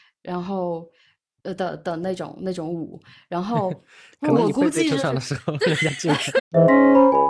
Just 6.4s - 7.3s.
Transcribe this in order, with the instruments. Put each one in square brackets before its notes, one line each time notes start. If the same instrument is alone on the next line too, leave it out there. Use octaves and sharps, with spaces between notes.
[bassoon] G#2 [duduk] E3 [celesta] E5
[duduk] C#4 [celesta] C6 A#6 B6
[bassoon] C5 [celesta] A#5 B5
[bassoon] C#2 [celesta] G#5 B5